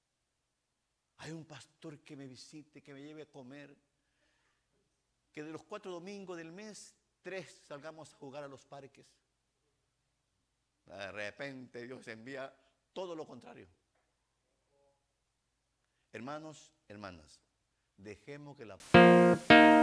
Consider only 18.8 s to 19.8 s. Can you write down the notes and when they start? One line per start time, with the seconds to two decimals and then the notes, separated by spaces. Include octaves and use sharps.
18.94 F3 A#3
19.50 A#3 D#4